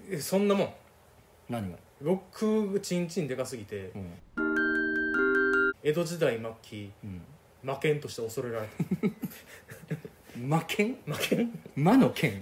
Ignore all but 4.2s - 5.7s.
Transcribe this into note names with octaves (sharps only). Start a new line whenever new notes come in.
A#3 D#4 G4 F6
G6
G6
G6
C4 D#4 G4 F6
G6
F6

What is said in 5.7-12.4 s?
江戸時代末期うん。魔剣として恐れられた魔剣？負けん魔の剣？